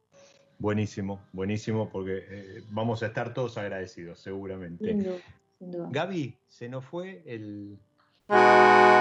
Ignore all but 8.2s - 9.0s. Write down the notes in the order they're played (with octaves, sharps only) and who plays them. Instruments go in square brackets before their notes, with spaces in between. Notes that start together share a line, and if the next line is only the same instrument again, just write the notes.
[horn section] B2 G#3 D#4 F#4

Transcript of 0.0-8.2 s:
Buenísimo, buenísimo, porque eh, vamos a estar todos agradecidos, seguramente. Sin duda, Gaby, se nos fue el,